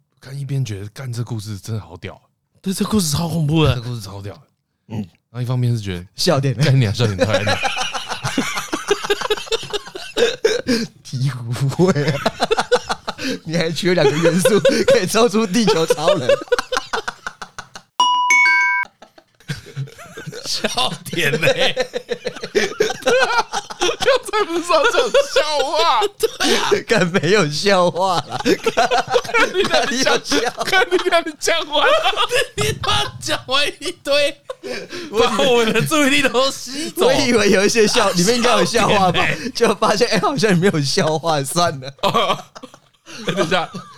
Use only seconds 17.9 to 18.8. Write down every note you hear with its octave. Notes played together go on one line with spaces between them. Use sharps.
B5
B5
C#7
G6
C#7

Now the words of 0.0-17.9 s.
看一边觉得干这故事真的好屌，对，这故事超恐怖的，这故事超屌。嗯，然后一方面是觉得笑点概念，笑点太难。醍醐味，你还缺两个元素可以抽出地球超人。